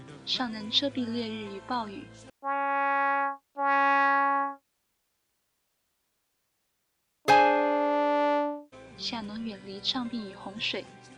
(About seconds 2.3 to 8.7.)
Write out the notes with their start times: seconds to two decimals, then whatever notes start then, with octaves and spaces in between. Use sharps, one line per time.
2.44 C#4
3.58 C#4
7.28 D4 G#4 C5 G#5